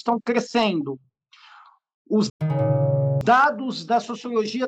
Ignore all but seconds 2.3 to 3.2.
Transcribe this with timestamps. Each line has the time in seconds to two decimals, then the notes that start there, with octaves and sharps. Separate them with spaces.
2.41 D#3
2.50 C#3
2.59 A#2